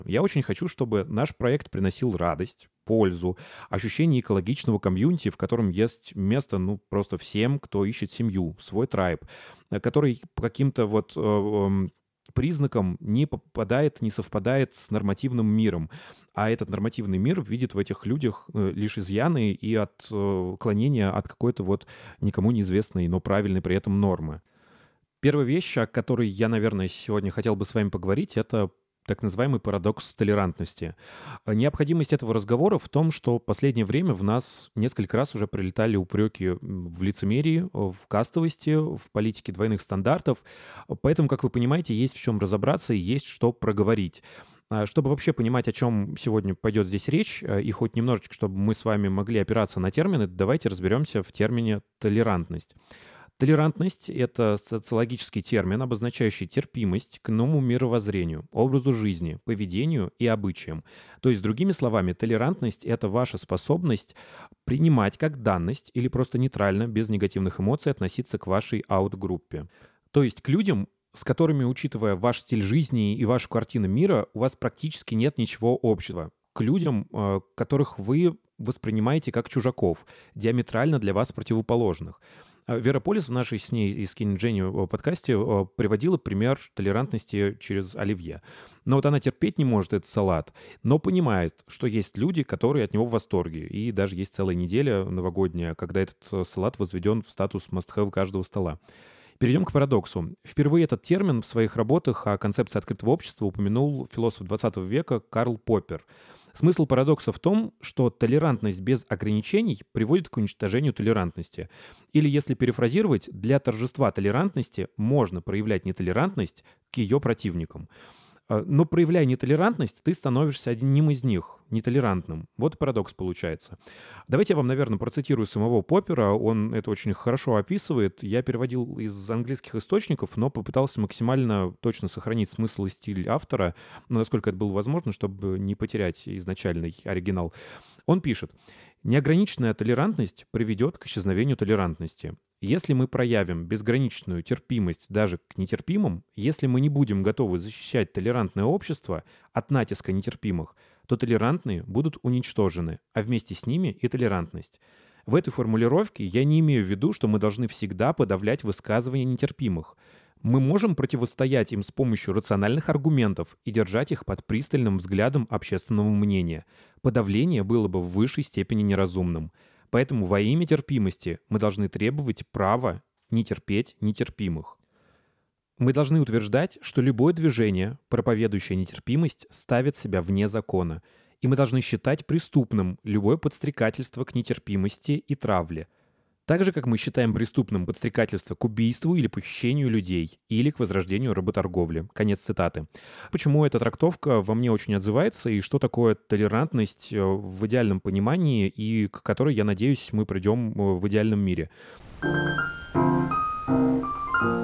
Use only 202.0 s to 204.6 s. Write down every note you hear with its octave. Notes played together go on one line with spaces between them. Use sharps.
D#2 D3 F3 G6
G6
G6
F6
D2 C3 F3
D#6
C2 C3 D#3
D6
D6
C6
F6
A#2 F3 D#6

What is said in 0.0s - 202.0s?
Я очень хочу, чтобы наш проект приносил радость, пользу, ощущение экологичного комьюнити, в котором есть место, ну, просто всем, кто ищет семью, свой трайб, э, который по каким-то вот э, эм, признакам не попадает, не совпадает с нормативным миром. А этот нормативный мир видит в этих людях э, лишь изъяны и отклонения от какой-то вот никому неизвестной, но правильной при этом нормы. Первая вещь, о которой я, наверное, сегодня хотел бы с вами поговорить, это так называемый парадокс толерантности. Необходимость этого разговора в том, что в последнее время в нас несколько раз уже прилетали упреки в лицемерии, в кастовости, в политике двойных стандартов. Поэтому, как вы понимаете, есть в чем разобраться и есть что проговорить. А чтобы вообще понимать, о чем сегодня пойдет здесь речь, и хоть немножечко, чтобы мы с вами могли опираться на термины, давайте разберемся в термине «толерантность». Толерантность— это социологический термин, обозначающий терпимость к новому мировоззрению, образу жизни, поведению и обычаям. То есть, другими словами, толерантность— это ваша способность принимать как данность или просто нейтрально, без негативных эмоций относиться к вашей аут-группе. То есть к людям, с которыми, учитывая ваш стиль жизни и вашу картину мира, у вас практически нет ничего общего. К людям, э, которых вы воспринимаете как чужаков, диаметрально для вас противоположных. А Вера Полис в нашей с ней и с Кинь Дженни подкасте приводила пример толерантности через оливье. Но вот она терпеть не может этот салат, но понимает, что есть люди, которые от него в восторге. И даже есть целая неделя новогодняя, когда этот э, салат возведен в статус must-have каждого стола. Перейдем к парадоксу. Впервые этот термин в своих работах о концепции открытого общества упомянул философ 20 века Карл Поппер– Смысл парадокса в том, что толерантность без ограничений приводит к уничтожению толерантности. Или, если перефразировать, для торжества толерантности можно проявлять нетолерантность к ее противникам. А, но проявляя нетолерантность, ты становишься одним из них, нетолерантным. Вот парадокс получается. Давайте я вам, наверное, процитирую самого Поппера. Он это очень хорошо описывает. Я переводил из английских источников, но попытался максимально точно сохранить смысл и стиль автора, насколько это было возможно, чтобы не потерять изначальный оригинал. Он пишет, Неограниченная толерантность приведет к исчезновению толерантности. Если мы проявим безграничную терпимость даже к нетерпимым, если мы не будем готовы защищать толерантное общество от натиска нетерпимых, то толерантные будут уничтожены, а вместе с ними и толерантность. В этой формулировке я не имею в виду, что мы должны всегда подавлять высказывания нетерпимых– мы можем противостоять им с помощью рациональных аргументов и держать их под пристальным взглядом общественного мнения. Подавление было бы в высшей степени неразумным. Поэтому во имя терпимости мы должны требовать права не терпеть нетерпимых. Мы должны утверждать, что любое движение, проповедующее нетерпимость, ставит себя вне закона, и мы должны считать преступным любое подстрекательство к нетерпимости и травле– так же, как мы считаем преступным подстрекательство к убийству или похищению людей, или к возрождению работорговли. Конец цитаты. Почему эта трактовка во мне очень отзывается, и что такое толерантность э, в идеальном понимании, и к которой, я надеюсь, мы придем э, в идеальном мире.